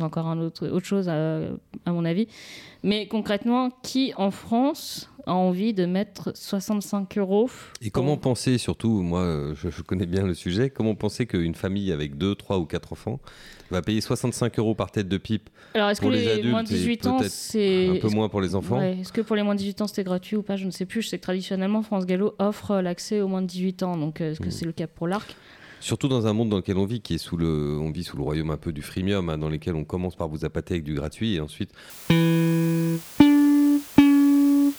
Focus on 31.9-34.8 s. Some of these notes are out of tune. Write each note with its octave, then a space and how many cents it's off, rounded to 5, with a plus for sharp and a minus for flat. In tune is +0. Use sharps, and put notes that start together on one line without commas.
E3 +5
D4 -25
C#4 +40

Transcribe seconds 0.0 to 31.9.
encore un autre autre chose à, à mon avis mais concrètement qui en France a envie de mettre 65 euros Et comment pour- penser, surtout, moi euh, je, je connais bien le sujet, comment penser qu'une famille avec 2, 3 ou 4 enfants va payer 65 euros par tête de pipe alors est-ce que pour les les, adultes moins de et 18 ans c'est un peu moins pour les enfants Ouais, Est-ce que pour les moins de 18 ans c'était gratuit ou pas? Je ne sais plus. Je sais que traditionnellement France Gallo offre l'accès aux moins de 18 ans. Donc euh, est-ce que Mm. c'est le cas pour l'Arc? Surtout dans un monde dans lequel on vit, qui est sous le, on vit sous le royaume un peu du freemium, hein, dans lequel on commence par vous appâter avec du gratuit et ensuite